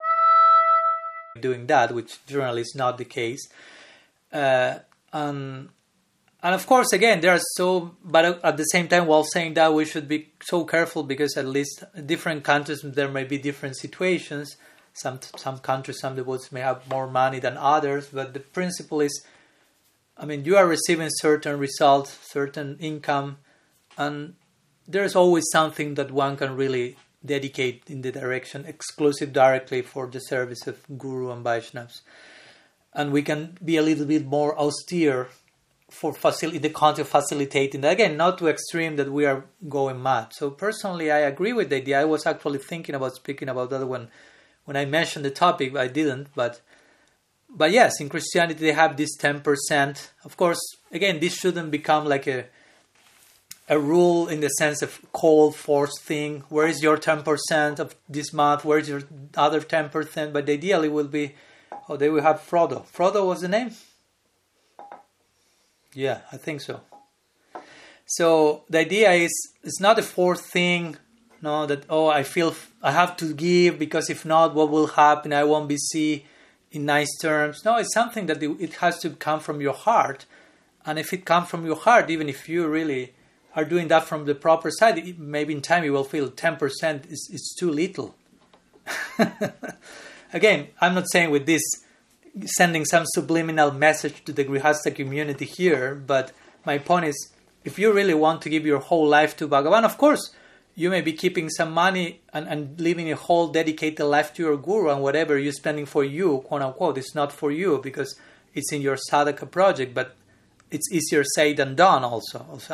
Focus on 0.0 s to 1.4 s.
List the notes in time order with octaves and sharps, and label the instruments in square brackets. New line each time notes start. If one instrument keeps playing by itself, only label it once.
[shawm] E5